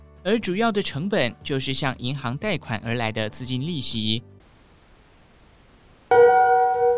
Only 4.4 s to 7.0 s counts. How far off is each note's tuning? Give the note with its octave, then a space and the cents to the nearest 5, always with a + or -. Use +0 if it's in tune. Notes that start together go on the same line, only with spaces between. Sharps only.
A#4 +45 F#5 +25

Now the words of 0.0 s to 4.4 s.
而主要的成本就是向银行贷款而来的资金利息，